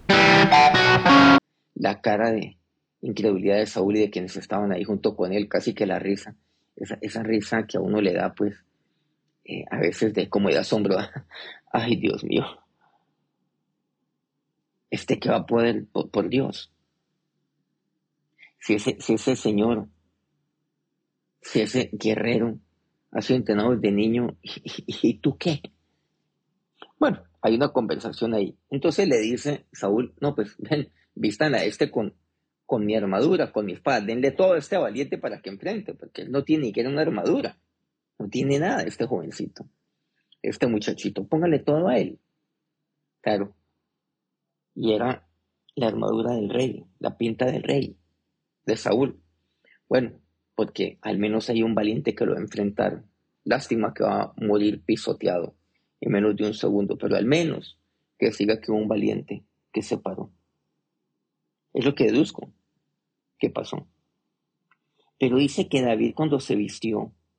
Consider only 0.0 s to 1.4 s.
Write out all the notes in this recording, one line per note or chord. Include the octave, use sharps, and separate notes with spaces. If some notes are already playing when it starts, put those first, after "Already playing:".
E3 G3
F#5 A5
B1 F#4
F3 C#4